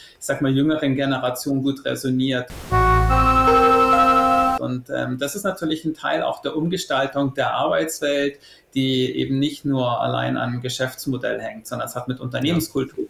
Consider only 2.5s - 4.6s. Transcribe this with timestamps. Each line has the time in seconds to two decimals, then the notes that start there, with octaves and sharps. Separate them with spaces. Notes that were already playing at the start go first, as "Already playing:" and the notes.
2.71 A1 F#4
3.10 C4 E6
3.47 A#4
3.93 F5